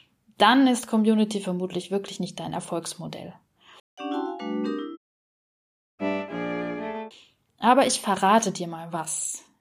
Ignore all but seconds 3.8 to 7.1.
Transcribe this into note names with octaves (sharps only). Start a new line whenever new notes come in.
C#4 D4 G4 D5 F#5
E4 F#4 G5 A5 C6
F5 G#5
G3 A3 D4 F#4 B4
C4 D4 G4 A#4 D#6
E4
G2 A3 D4 E5
A#1 F3 G#4 D5
A3